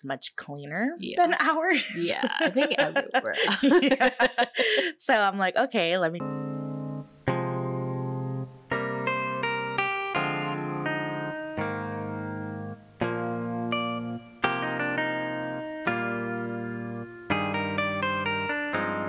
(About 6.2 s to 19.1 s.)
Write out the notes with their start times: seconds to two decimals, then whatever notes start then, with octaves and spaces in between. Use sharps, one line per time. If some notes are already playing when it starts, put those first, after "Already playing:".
Already playing: D3 G#3 C4
7.28 C3 F3 G#3
8.71 C3 G3 A#3 A#4
9.07 C5
9.43 A#4
9.78 G4
10.15 D3 F3 G#3 C4 F4
10.86 D#4
11.58 G#2 D#3 A#3
13.01 A#2 F3 A#3
13.72 D5
14.44 C3 F3 A#3 G4
14.63 D#4
14.80 D4
14.98 D#4
15.87 A#2 G3 A#3 F4
17.30 G2 D#3 G3 G#4
17.54 A#4
17.78 D5
18.03 C5
18.26 A#4
18.49 D4
18.73 G2 F3 G#3 C4 D#4